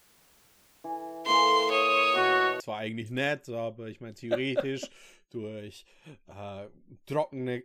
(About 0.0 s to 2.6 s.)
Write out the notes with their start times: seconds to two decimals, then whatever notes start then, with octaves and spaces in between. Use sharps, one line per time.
0.84 E3
1.26 E3 A#3 A4 C6
1.72 C#5 D#6
2.15 B2 B3 F#4